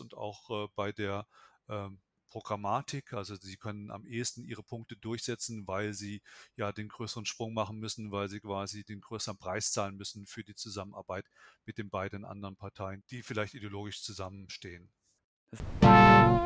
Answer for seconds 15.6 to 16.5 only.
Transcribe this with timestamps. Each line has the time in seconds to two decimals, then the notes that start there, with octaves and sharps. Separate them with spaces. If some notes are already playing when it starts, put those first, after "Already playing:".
15.82 A#2 C#3 F#3 G3 F4 A4